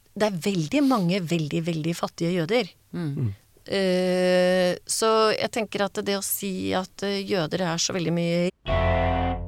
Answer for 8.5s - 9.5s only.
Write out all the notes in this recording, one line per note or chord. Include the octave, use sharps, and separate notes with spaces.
F#1 F2 C4 F#4 E5